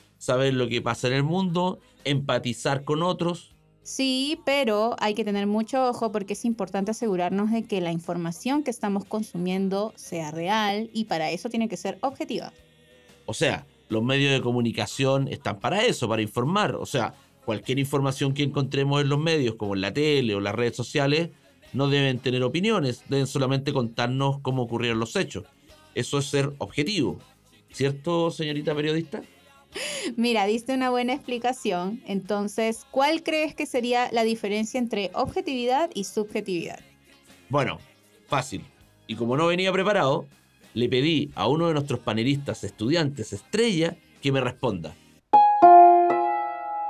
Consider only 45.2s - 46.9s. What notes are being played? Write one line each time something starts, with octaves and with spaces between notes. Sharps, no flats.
G#5
F4
E5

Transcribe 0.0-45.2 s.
saber lo que pasa en el mundo, empatizar con otros Sí, pero hay que tener mucho ojo porque es importante asegurarnos de que la información que estamos consumiendo sea real y para eso tiene que ser objetiva. O sea, los medios de comunicación están para eso, para informar. O sea, cualquier información que encontremos en los medios, como en la tele o las redes sociales, no deben tener opiniones, deben solamente contarnos cómo ocurrieron los hechos. Eso es ser objetivo. ¿Cierto, señorita periodista? Mira, diste una buena explicación. Entonces, ¿cuál crees que sería la diferencia entre objetividad y subjetividad? Bueno, fácil. Y como no venía preparado, le pedí a uno de nuestros panelistas estudiantes estrella que me responda.